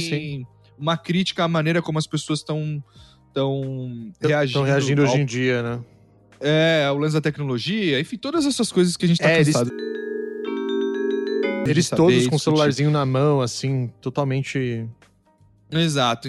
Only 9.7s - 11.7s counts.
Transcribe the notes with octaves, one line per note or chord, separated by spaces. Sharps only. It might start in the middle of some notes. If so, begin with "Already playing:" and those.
Already playing: A#3 D#4 F#4 G#4
A4
G#4
A#3 C#4 E4 G4
G4
G4
G4
G#4
G#4
A4
G#3 B3 D#4 F#4 C#5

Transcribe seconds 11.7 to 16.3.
eles, eles todos com o celularzinho na mão, assim, totalmente. Exato.